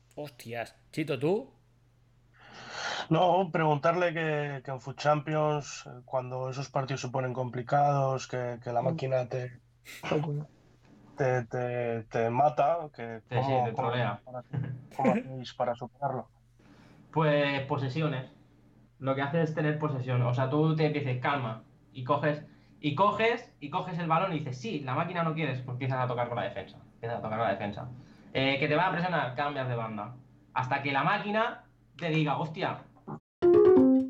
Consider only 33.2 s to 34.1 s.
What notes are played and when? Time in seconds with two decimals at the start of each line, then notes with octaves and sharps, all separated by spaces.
33.42 F4
33.54 G#4
33.65 F#4
33.76 C4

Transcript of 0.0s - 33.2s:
Hostias, Chito, tú. No, preguntarle que, que en Food Champions, eh, cuando esos partidos se ponen complicados, que, que la máquina te. Te, te, te mata, que Sí, te trolea. cómo hacéis para superarlo. Pues posesiones. Lo que hace es tener posesión. O sea, tú te dices calma y coges y coges y coges el balón y dices sí, la máquina no quieres, pues empiezas a tocar con la defensa. Empiezas a tocar con la defensa. Eh, que te va a presionar, cambias de banda. Hasta que la máquina te diga, hostia,